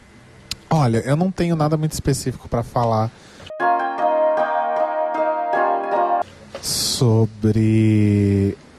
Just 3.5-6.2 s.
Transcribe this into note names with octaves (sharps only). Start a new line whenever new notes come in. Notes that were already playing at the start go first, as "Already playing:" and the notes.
Already playing: D#5
A#3 C#4 F4 G#5
G5
A#3 D#4 D#5
A#3 D#4 G5
A#3 D#4
A#3 D#4 F5
G3 A#3 C#4 F4 G#5
G#5
G3 A#3 C#4 F4 A#5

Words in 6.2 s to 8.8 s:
sobre